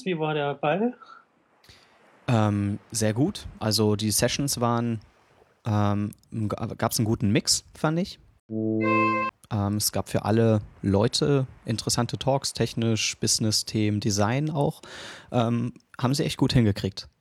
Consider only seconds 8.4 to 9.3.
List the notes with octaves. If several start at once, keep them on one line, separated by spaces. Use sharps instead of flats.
A2
C5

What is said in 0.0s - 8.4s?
Wie war der Ball? Ähm, sehr gut. Also die Sessions waren, ähm, gab es einen guten Mix, fand ich.